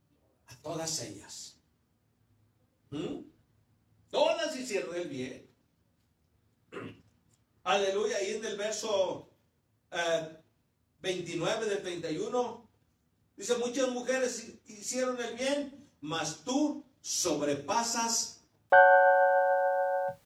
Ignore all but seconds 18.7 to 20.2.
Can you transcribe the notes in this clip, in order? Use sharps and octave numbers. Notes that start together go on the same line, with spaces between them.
C#5 F#5 A5 F#6 G6